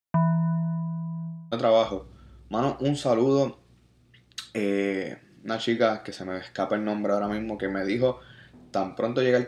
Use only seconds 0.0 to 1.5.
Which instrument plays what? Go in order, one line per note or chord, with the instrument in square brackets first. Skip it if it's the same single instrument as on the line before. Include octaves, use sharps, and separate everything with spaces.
[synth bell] E3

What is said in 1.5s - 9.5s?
de trabajo, mano, un saludo. Eh, una chica que se me escapa el nombre ahora mismo que me dijo, tan pronto llega el